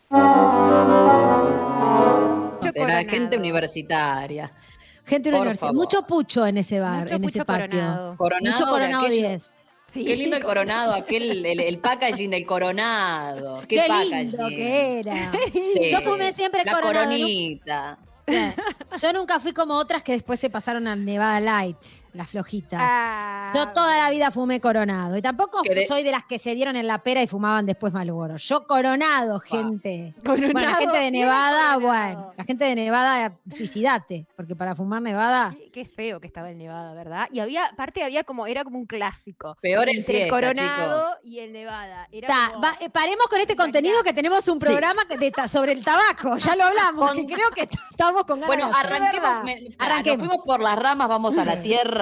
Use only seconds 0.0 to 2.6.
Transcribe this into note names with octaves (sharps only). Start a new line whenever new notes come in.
G2 C#4
G2 C4
G2 B3
G3 C4
G3 C4
A#2 C#4
F2 B3
C#3
C#3
A3 A#3
G#2 B3